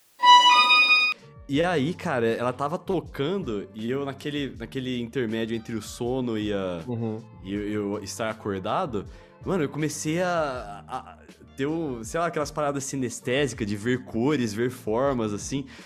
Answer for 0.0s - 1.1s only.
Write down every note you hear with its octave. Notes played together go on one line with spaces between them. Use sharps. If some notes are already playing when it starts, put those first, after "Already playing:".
B5
D#6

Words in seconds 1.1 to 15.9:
e aí, cara, ela tava tocando e eu naquele, naquele intermédio entre o sono e, a, Uhum. e eu, eu estar acordado, mano, eu comecei a, a ter, sei lá, aquelas paradas sinestésicas de ver cores, ver formas, assim.